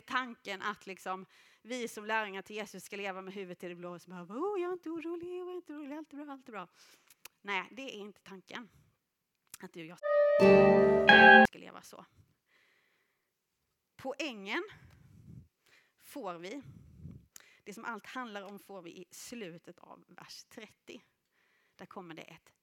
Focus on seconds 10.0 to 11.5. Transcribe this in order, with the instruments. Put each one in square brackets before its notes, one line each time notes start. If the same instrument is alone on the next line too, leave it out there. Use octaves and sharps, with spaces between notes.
[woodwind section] D5 D#5
[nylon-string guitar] D2 G4 A5 [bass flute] G3
[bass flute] E5
[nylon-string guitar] A3 [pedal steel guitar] G4 G#5 [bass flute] C5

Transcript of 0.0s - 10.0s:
tanken att liksom, vi som lärjungar till Jesus ska leva med huvudet i det blå och bara, oh, jag är inte orolig, jag är inte orolig, allt är bra, allt är bra. Nej, det är inte tanken. Att du och jag